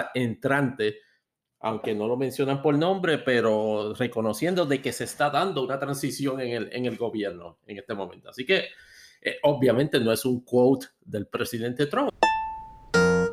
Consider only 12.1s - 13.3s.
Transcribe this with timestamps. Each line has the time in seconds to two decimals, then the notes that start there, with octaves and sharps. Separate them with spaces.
12.23 A5
12.94 F2 A#4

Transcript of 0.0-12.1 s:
entrante, aunque no lo mencionan por nombre, pero reconociendo de que se está dando una transición en el, en el gobierno en este momento. Así que eh, obviamente no es un quote del presidente Trump.